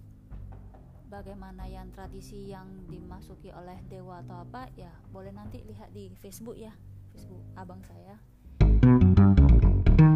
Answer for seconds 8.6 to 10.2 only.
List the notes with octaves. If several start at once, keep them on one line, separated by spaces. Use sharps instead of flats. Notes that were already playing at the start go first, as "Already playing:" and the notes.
G#1
B2
F#2
G2
C#2
A1
F#1
D1
D#3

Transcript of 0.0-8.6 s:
bagaimana yang tradisi yang dimasuki oleh dewa atau apa ya boleh nanti lihat di Facebook ya Facebook abang saya.